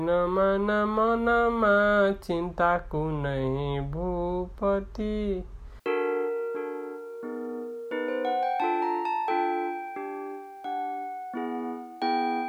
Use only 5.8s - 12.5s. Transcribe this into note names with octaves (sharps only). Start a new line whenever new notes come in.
D4 F#4 A4 A#4
D4 F#4 A4
B3 D#4 G#4
B3 D#4 G#4 B4
C5
F#5
G5
D4 F4 A4 A5
A#5
A5
D4 F4 A4 G5
D4 G4
D4 G4 F#5
B3 E4 G#4
B3 E4 G#4 G5